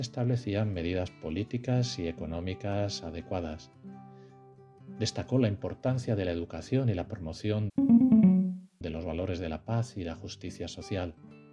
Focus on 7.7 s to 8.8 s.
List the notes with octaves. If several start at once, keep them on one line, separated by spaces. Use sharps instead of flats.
C#4
A#3
C4
A3
F#3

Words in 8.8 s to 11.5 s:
de los valores de la paz y la justicia social,